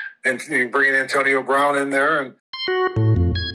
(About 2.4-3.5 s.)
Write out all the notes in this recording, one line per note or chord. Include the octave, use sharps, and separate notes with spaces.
C6
F#4
A2
F2
G#6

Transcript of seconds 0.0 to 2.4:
and bringing Antonio Brown in there, and